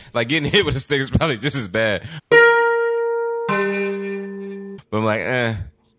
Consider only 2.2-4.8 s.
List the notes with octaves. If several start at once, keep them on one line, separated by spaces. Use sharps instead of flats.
A#4
G3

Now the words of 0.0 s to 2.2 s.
Like getting hit with a stick is probably just as bad.